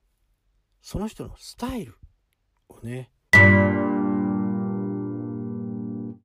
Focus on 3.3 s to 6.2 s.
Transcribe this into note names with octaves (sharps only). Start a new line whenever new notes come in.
G2 A#2 B6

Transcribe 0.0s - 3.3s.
その人のスタイルをね、